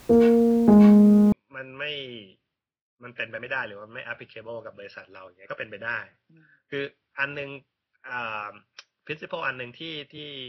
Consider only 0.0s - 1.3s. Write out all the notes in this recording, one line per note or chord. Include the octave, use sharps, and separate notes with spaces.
A#3
G#3